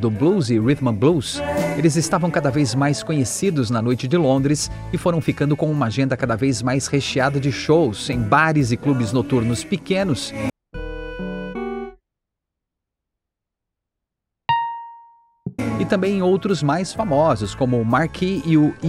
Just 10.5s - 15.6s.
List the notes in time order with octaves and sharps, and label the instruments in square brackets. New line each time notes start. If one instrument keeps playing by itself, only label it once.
[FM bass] E1 [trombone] D#3 [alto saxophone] B4
[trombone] D3 [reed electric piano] F#3
[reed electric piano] A#3 [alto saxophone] F#4 [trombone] G4
[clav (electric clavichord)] A#5